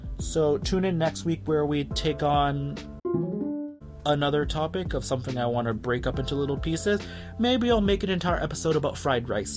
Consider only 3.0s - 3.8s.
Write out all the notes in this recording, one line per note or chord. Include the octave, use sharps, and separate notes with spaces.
F4
E3
F#3
G#3
D4